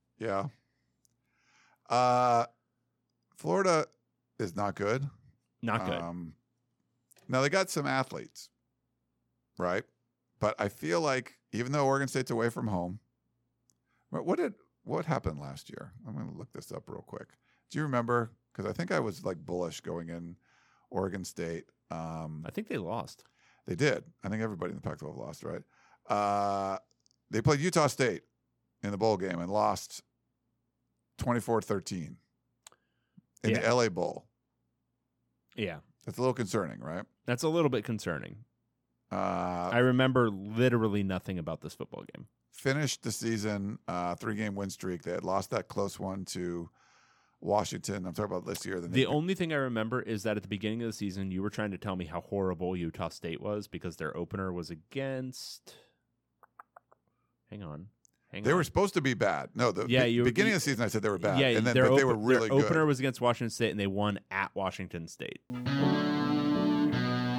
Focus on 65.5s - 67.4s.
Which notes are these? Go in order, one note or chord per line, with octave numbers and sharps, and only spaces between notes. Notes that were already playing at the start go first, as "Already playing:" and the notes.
Already playing: B2
C#3
F#3 A3 D4 F#4
D3
B2
F#3 A3 D4 F#4
B2 F#3